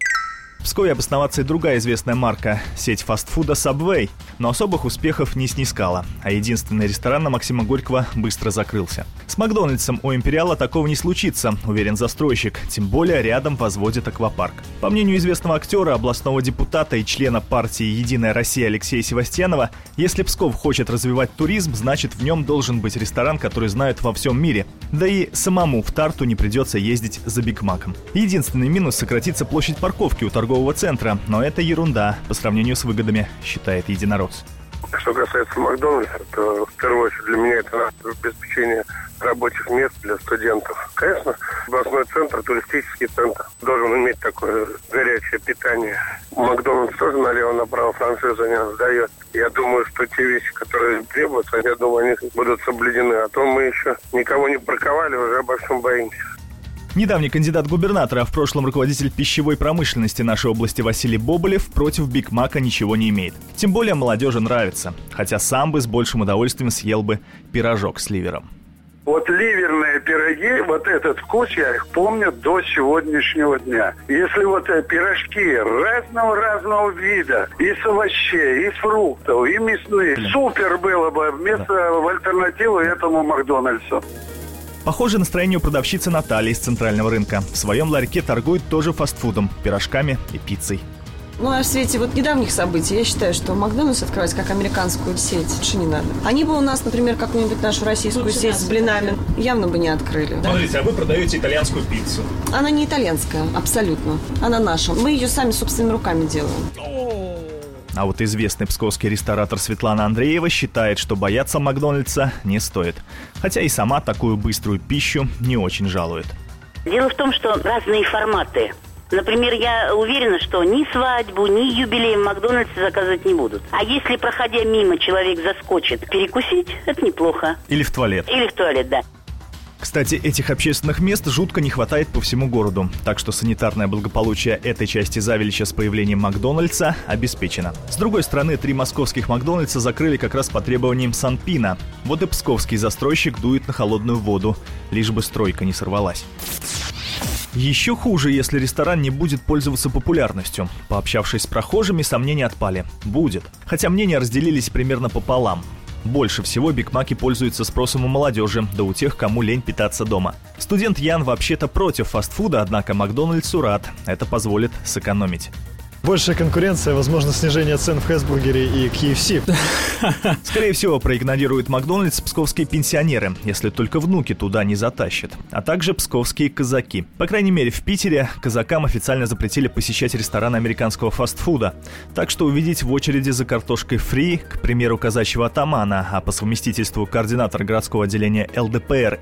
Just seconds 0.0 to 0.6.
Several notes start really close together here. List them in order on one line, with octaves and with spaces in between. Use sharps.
B6 G6 A#6 E6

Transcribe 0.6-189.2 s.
Пскове обосноваться и другая известная марка– сеть фастфуда Subway, но особых успехов не снискала, а единственный ресторан на Максима Горького быстро закрылся. С Макдональдсом у Империала такого не случится, уверен застройщик, тем более рядом возводит аквапарк. По мнению известного актера, областного депутата и члена партии «Единая Россия» Алексея Севастьянова, если Псков хочет развивать туризм, значит в нем должен быть ресторан, который знают во всем мире. Да и самому в Тарту не придется ездить за Биг Маком. Единственный минус– сократится площадь парковки у торгового центра, но это ерунда по сравнению с выгодами, считает единорос. Что касается Макдональдса, то в первую очередь для меня это обеспечение рабочих мест для студентов. Конечно, областной центр, туристический центр должен иметь такое горячее питание. Макдональдс тоже налево-направо франшизу не сдает. Я думаю, что те вещи, которые требуются, я думаю, они будут соблюдены. А то мы еще никого не браковали, уже обо всем боимся. Недавний кандидат губернатора, а в прошлом руководитель пищевой промышленности нашей области Василий Боболев против Биг Мака ничего не имеет. Тем более молодежи нравится, хотя сам бы с большим удовольствием съел бы пирожок с ливером. Вот ливерные пироги, вот этот вкус, я их помню до сегодняшнего дня. Если вот э, пирожки разного-разного вида, из овощей, из фруктов, и мясные, супер было бы вместо в альтернативу этому Макдональдсу. Похоже настроение у продавщицы Натальи из центрального рынка. В своем ларьке торгует тоже фастфудом, пирожками и пиццей. Ну, а в свете вот недавних событий, я считаю, что Макдональдс открывать как американскую сеть лучше не надо. Они бы у нас, например, какую-нибудь нашу российскую лучше сеть с блинами явно бы не открыли. Смотрите, а вы продаете итальянскую пиццу. Она не итальянская, абсолютно. Она наша. Мы ее сами собственными руками делаем. А вот известный псковский ресторатор Светлана Андреева считает, что бояться Макдональдса не стоит. Хотя и сама такую быструю пищу не очень жалует. Дело в том, что разные форматы. Например, я уверена, что ни свадьбу, ни юбилей в Макдональдсе заказывать не будут. А если, проходя мимо, человек заскочит перекусить, это неплохо. Или в туалет. Или в туалет, да. Кстати, этих общественных мест жутко не хватает по всему городу, так что санитарное благополучие этой части Завелича с появлением Макдональдса обеспечено. С другой стороны, три московских Макдональдса закрыли как раз по требованиям Санпина. Вот и псковский застройщик дует на холодную воду, лишь бы стройка не сорвалась. Еще хуже, если ресторан не будет пользоваться популярностью. Пообщавшись с прохожими, сомнения отпали. Будет. Хотя мнения разделились примерно пополам. Больше всего бигмаки пользуются спросом у молодежи, да у тех, кому лень питаться дома. Студент Ян вообще-то против фастфуда, однако Макдональдсу рад. Это позволит сэкономить. Большая конкуренция, возможно, снижение цен в Хэсбургере и KFC. Скорее всего, проигнорируют Макдональдс псковские пенсионеры, если только внуки туда не затащат. А также псковские казаки. По крайней мере, в Питере казакам официально запретили посещать рестораны американского фастфуда. Так что увидеть в очереди за картошкой фри, к примеру, казачьего атамана, а по совместительству координатор городского отделения ЛДПР